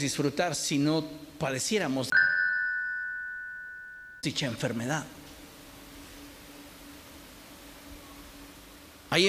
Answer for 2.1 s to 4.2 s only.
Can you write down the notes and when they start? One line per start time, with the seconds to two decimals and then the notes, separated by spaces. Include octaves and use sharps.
2.12 F#6 G6 A6